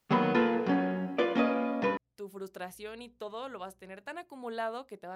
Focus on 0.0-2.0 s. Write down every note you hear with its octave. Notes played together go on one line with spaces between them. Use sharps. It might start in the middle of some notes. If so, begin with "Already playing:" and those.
D#3 F#3 A#3 B3 B5
A#2 A#3 F4 A4 B4
F#2 C#4
F4 B4 D5
A#3 C#4 B4 D#5
G2 B4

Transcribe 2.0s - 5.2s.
tu frustración y todo lo vas a tener tan acumulado que te va